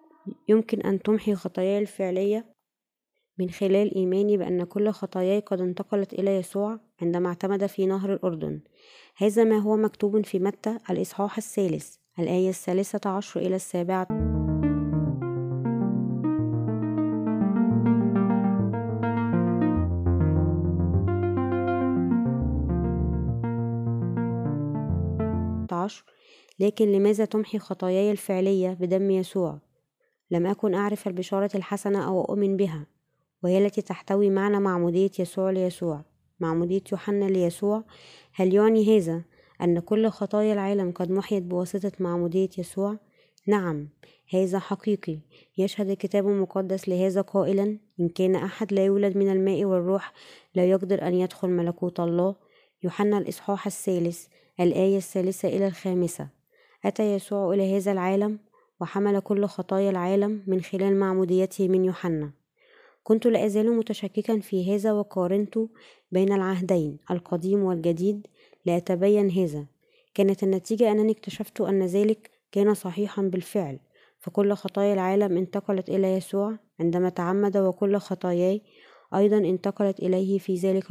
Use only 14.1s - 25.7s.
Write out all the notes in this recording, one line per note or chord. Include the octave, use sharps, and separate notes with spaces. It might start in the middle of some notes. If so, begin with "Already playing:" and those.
Already playing: D#3 A3
D#2
D#3
D#3
D4
D4
D#3
C3
F4
C3
C3
A#3
G3
C3
C3
D#4
A#2
A#2
A3
D#4
D#4
A3
A3
G3
A#3
A#2
A#3
G3
G3
A#3
G3
A2
A#3
A2
A#3
A#3
F3
F3
D#4
F2
F2
F2
D#3
F2
F2
F2
F2
G2
F4
F4
C4
F4
F4
C4
F3
A#3
C3
D2
D2
F3
A#3
D2
A#3
A#2
A#3
A#2
A#2
A#2
F3
A#3
A#2
D3
D3
A3
F2
F2
A3
F2